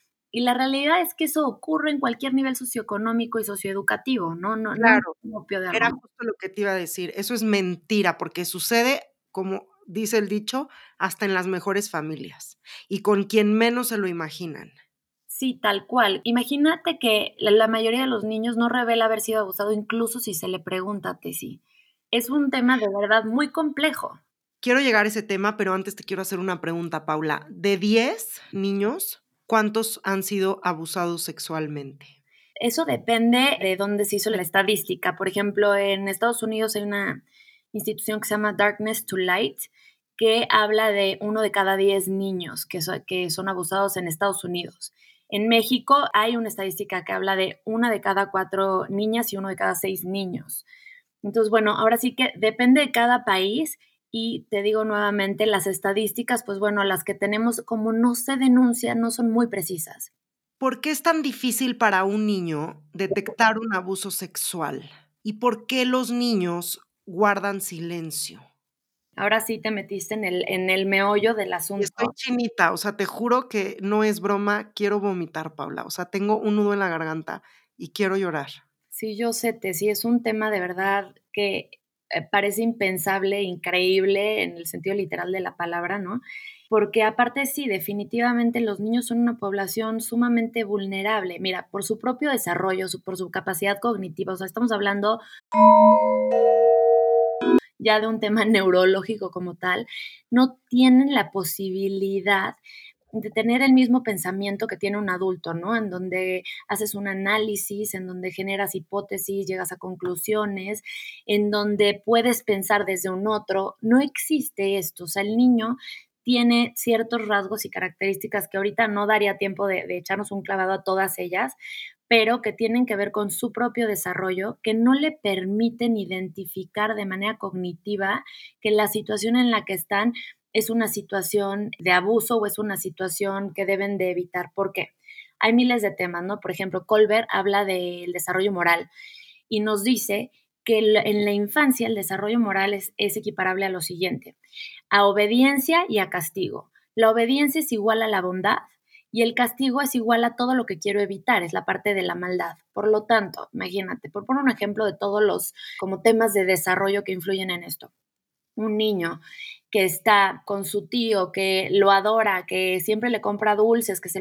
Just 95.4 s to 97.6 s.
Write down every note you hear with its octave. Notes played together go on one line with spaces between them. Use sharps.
A3 D#5 A#5 B5
C5
A#4 E5 F#5
B3 C4 E4 F#4 G#4